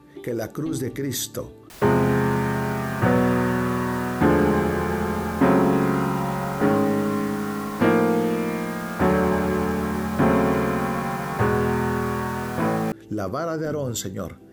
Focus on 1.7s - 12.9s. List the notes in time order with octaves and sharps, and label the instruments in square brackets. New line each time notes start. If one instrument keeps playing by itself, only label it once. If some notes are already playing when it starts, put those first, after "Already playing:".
[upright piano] E2 C3 F3 G#3
E2 B2 F#3 B3
E1 D2 D3 F3 G#3
C#2 C#3 F#3 A3 C4
A1 G#2 D#3 G#3 C#4
A2 F3 A#3 D#4
E1 D2 D3 F#3 A3
D#2 C#3 F#3 A3 C4
E2 B2 G#3
A1 A2 E3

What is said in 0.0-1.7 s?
que la cruz de Cristo,